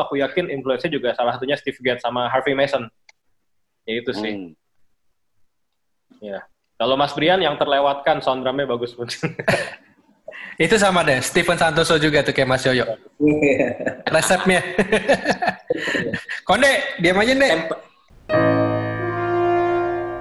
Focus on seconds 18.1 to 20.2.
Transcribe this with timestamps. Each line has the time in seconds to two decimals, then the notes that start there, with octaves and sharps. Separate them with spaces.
18.29 A1 D#5
19.00 F4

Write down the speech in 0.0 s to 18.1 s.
aku yakin influence-nya juga salah satunya Steve Gadd sama Harvey Mason. Ya itu sih. Hmm. Ya. Kalau Mas Brian yang terlewatkan sound drumnya bagus banget. Itu sama deh, Steven Santoso juga tuh kayak Mas Yoyo. Resepnya. Konde, diam aja deh. Temp-